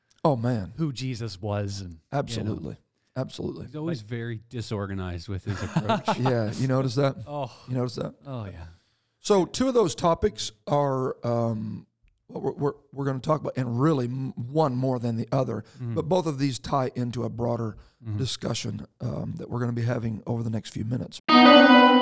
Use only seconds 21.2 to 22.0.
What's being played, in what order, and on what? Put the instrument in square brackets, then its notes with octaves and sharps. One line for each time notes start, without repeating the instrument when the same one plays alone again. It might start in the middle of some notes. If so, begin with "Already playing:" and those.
[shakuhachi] B3 [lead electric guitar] D#4
[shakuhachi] D4 [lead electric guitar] B4
[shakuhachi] C4
B3
C4